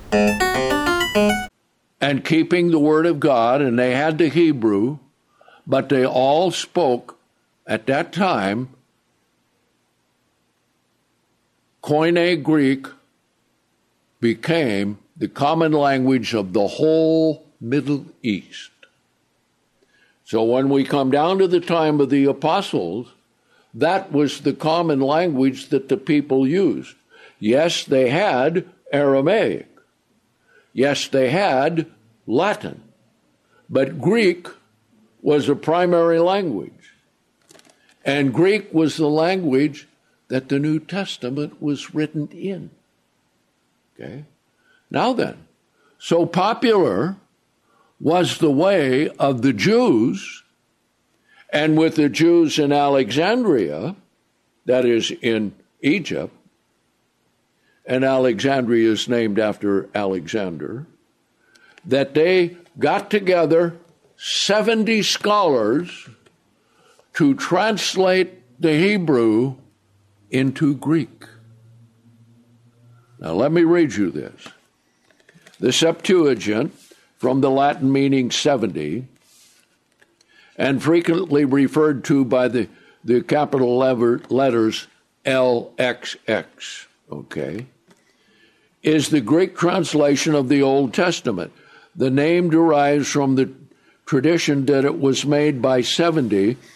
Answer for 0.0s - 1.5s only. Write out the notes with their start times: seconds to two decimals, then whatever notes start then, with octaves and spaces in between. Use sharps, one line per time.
0.13 G#2
0.28 A5
0.40 F#4
0.55 C3
0.70 D4
0.87 F4
1.01 B5
1.15 G#3
1.29 F#5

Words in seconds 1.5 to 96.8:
and keeping the Word of God, and they had the Hebrew, but they all spoke at that time, Koine Greek became the common language of the whole Middle East. So when we come down to the time of the apostles, that was the common language that the people used. Yes, they had Aramaic. Yes, they had Latin. But Greek was a primary language. And Greek was the language that the New Testament was written in. Okay? Now then, so popular was the way of the Jews, and with the Jews in Alexandria, that is in Egypt, and Alexandria is named after Alexander, that they got together 70 scholars to translate the Hebrew into Greek. Now, let me read you this. The Septuagint, from the Latin meaning 70, and frequently referred to by the, the capital letters LXX, okay, is the Greek translation of the Old Testament. The name derives from the tradition that it was made by 70